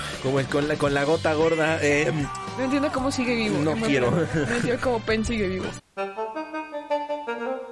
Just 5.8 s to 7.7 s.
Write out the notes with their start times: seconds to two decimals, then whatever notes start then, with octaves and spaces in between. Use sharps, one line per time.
5.98 G3
6.17 A3
6.35 D#4
6.54 D#4
6.73 D4
6.91 D4
7.09 D4
7.27 A#3
7.39 A#3
7.47 C4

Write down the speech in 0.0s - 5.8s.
como es con la, con la gota gorda, eh, No entiendo cómo sigue vivo. No quiero. No entiendo cómo Pence sigue vivo.